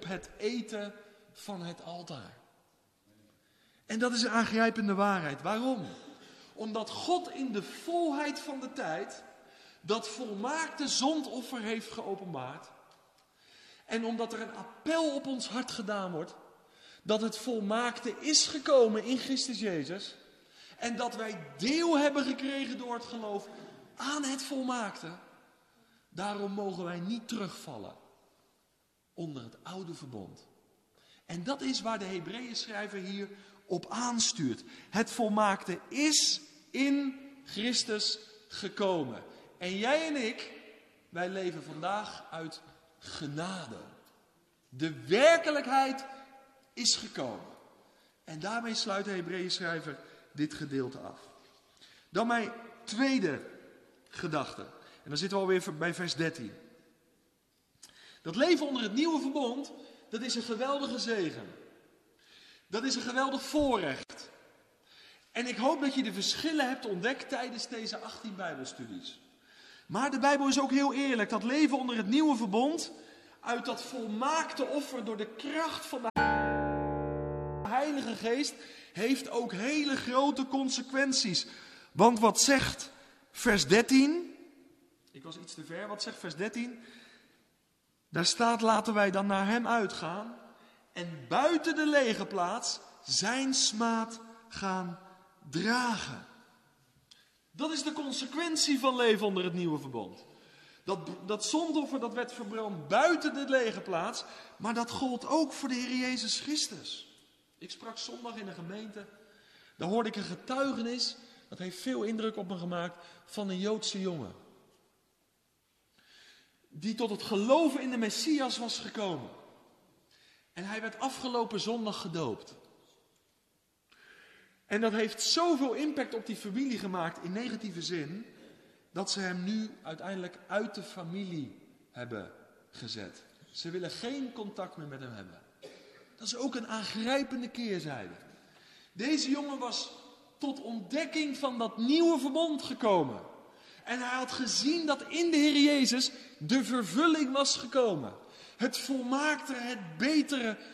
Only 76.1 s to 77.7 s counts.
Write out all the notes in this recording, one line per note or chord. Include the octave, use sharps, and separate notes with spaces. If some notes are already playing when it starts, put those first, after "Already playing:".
D2 D4 A#4 G#5 F#6 G6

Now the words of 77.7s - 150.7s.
Heilige Geest, heeft ook hele grote consequenties. Want wat zegt vers 13? Ik was iets te ver. Wat zegt vers 13? Daar staat: laten wij dan naar hem uitgaan en buiten de lege plaats zijn smaad gaan dragen. Dat is de consequentie van leven onder het nieuwe verbond. Dat, dat zondoffer dat werd verbrand buiten de lege plaats, maar dat gold ook voor de Heer Jezus Christus. Ik sprak zondag in een gemeente, daar hoorde ik een getuigenis, dat heeft veel indruk op me gemaakt, van een Joodse jongen. Die tot het geloven in de Messias was gekomen. En hij werd afgelopen zondag gedoopt. En dat heeft zoveel impact op die familie gemaakt in negatieve zin, dat ze hem nu uiteindelijk uit de familie hebben gezet. Ze willen geen contact meer met hem hebben. Dat is ook een aangrijpende keerzijde. Deze jongen was tot ontdekking van dat nieuwe verbond gekomen. En hij had gezien dat in de Heer Jezus de vervulling was gekomen. Het volmaakte, het betere